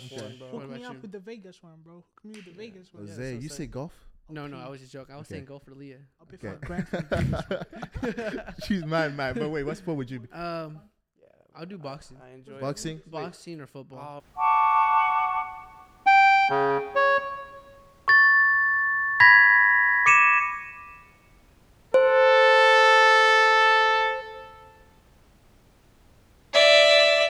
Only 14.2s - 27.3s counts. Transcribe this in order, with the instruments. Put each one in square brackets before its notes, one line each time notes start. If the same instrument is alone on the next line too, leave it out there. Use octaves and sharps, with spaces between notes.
[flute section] F#5 A5 C#6 D6
[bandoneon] G5
C#3
C#5
[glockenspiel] C#6 A6
B5 G#6 A#6 B6
D6 C#7 D#7 E7
[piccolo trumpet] A4 [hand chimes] C5
[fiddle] D5 E5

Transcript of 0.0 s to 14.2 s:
F1, Okay. bro. What Hook me about up you? with the Vegas one, bro. Hook me with the Vegas one. Yeah, Jose, so you say- say golf? No, no, I was just joking. I was Okay. saying go for Leah. I'll pay Okay. for a grand for the Vegas one. She's mad, mad. But wait, what sport would you be? Um, Yeah, I'll do boxing. I enjoy it. Boxing? boxing or football.